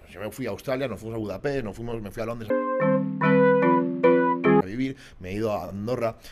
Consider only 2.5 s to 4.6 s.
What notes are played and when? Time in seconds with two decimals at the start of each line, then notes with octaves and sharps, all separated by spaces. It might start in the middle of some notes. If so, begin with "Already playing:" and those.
Already playing: B3 D4 G#4 C5
2.80 D#3 G3 C4
3.21 D#3 G3 C4 B4
3.62 F3 C4 F4
4.03 F3 C4 F4 B4
4.44 D#3 G3 C4 F4 G#4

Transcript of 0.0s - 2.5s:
yo me fui a Australia, nos fuimos a Budapest, nos fuimos, me fui a Londres